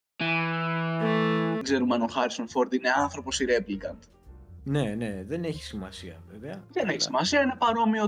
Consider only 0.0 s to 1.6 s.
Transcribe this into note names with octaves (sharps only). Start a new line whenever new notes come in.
E3
A3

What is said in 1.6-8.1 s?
ξέρουμε αν ο Harrison Ford είναι άνθρωπος ή replicant. Ναι, ναι, δεν έχει σημασία βέβαια. Δεν αλλά- έχει σημασία, είναι παρόμοιο